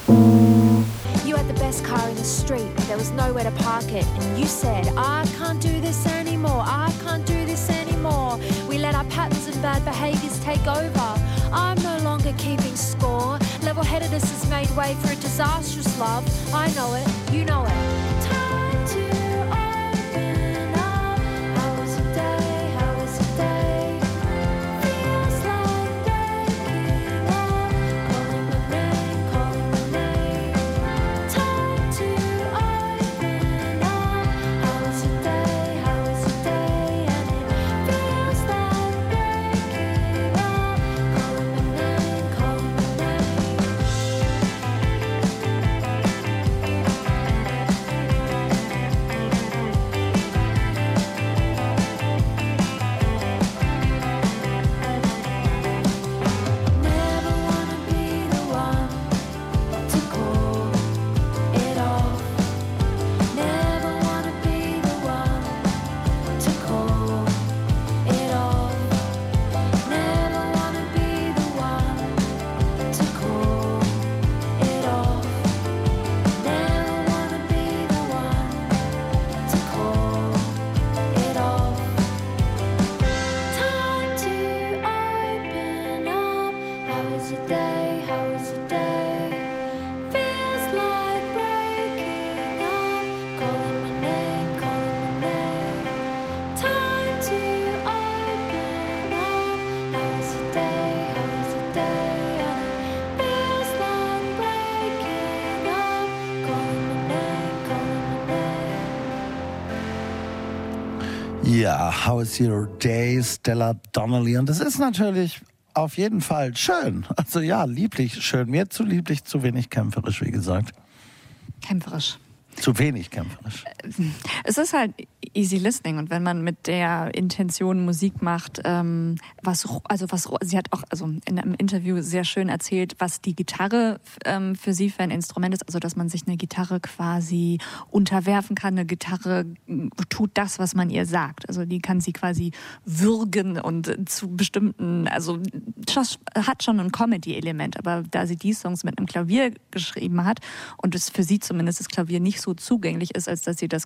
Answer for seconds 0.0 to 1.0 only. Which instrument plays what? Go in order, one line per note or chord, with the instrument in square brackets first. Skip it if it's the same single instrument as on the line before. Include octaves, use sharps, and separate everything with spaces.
[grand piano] A2 A#3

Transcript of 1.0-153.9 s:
You had the best car in the street, but there was nowhere to park it. And you said, I can't do this anymore, I can't do this anymore. We let our patterns and bad behaviors take over. I'm no longer keeping score. Level headedness has made way for a disastrous love. I know it, you know it. How is Your Day, Stella Donnelly. Und das ist natürlich auf jeden Fall schön. Also ja, lieblich schön. Mir zu lieblich, zu wenig kämpferisch, wie gesagt. Kämpferisch. Zu wenig kämpferisch. Es ist halt easy listening und wenn man mit der Intention Musik macht, ähm, was also was sie hat auch also in einem Interview sehr schön erzählt, was die Gitarre ähm, für sie für ein Instrument ist, also dass man sich eine Gitarre quasi unterwerfen kann. Eine Gitarre äh, tut das, was man ihr sagt. Also die kann sie quasi würgen und zu bestimmten, also hat schon ein Comedy-Element, aber da sie die Songs mit einem Klavier geschrieben hat und es für sie zumindest das Klavier nicht so zugänglich ist, als dass sie das